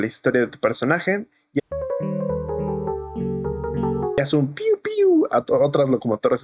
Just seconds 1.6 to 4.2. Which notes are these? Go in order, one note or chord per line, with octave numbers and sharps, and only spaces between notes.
D#2 C#5
C5
B4 C#5
D#3 G3
C5
D#2 A4 B4
G#4 A#4
D#3 G3
G4 A4
D2 G4 A4
C#3 F#3 A#3
D2 G#4 A#4
G#4 A#4
C#3 F#3 A#3
G4 A4
F#4 G#4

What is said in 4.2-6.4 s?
haz un piu piu a otras locomotoras